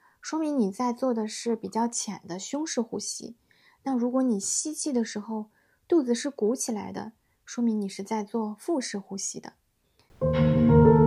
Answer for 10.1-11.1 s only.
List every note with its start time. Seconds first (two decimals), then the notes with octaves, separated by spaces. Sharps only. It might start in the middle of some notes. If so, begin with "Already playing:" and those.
10.21 D#2 C5
10.38 D#2
10.53 D#2
10.69 D#2 A#4
10.85 A4